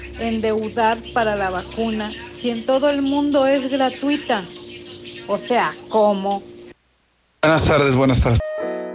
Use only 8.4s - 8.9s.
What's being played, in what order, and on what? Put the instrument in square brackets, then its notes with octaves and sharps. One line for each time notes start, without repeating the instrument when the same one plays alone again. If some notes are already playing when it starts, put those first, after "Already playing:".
Already playing: [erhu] D#5
[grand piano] F#3 B3 E4 A4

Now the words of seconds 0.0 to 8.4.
endeudar para la vacuna si en todo el mundo es gratuita? O sea, ¿cómo? Buenas tardes, buenas tardes.